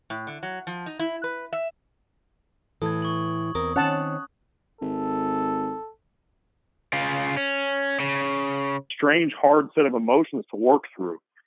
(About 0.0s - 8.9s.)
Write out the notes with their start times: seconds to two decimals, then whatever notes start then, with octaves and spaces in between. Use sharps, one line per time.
0.10 A2
0.27 D3
0.43 F#3
0.67 F3
0.86 D#4
0.99 E4
1.24 B4
1.53 E5
2.82 A2 E3 A4 D#6 G#6
3.02 C#6 F#7
3.55 E2 C4 A#4 D#6
3.76 D#3 C4 C#4 C#5 F#5 A5 F#6
4.81 G#1 A4
6.93 C#3 F4
7.37 C#4
8.00 C#3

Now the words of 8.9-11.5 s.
strange hard set of emotions to work through